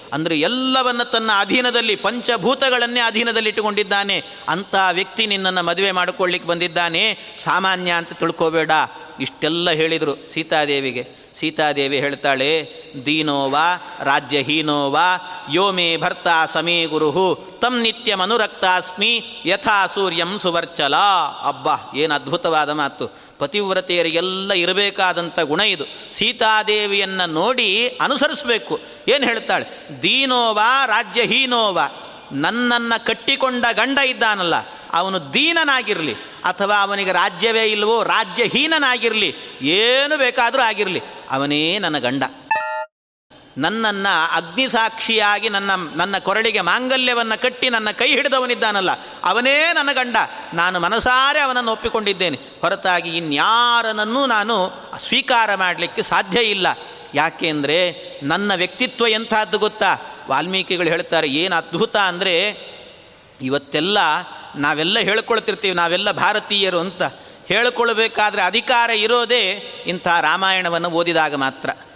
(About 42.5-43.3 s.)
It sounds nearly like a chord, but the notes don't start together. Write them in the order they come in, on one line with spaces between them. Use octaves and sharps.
A5 D#5 F6